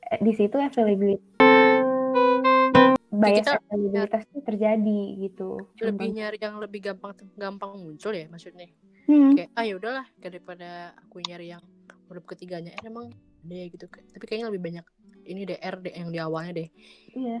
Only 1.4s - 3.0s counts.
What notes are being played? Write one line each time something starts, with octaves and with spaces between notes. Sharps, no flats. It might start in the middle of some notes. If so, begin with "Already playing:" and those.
Already playing: C4 A4
B4
C5
C4 B4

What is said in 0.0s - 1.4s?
eh, di situ availability,